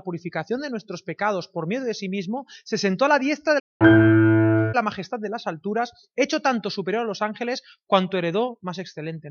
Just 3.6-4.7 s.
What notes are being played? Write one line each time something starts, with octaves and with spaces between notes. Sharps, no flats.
A2 G6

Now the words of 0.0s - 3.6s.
purificación de nuestros pecados por miedo de sí mismo, se sentó a la diestra de